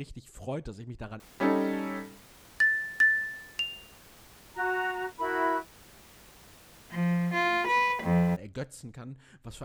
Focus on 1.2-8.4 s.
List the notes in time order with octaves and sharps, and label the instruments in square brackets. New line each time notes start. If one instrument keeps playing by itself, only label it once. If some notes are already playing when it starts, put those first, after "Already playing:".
[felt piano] G3 C#4 D#4 A4
[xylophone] A6
A6
F7
[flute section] F#4 A#5
E4 F#4 A#4 B5
[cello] F3
F4
B4
F2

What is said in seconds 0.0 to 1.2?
richtig freut, dass ich mich daran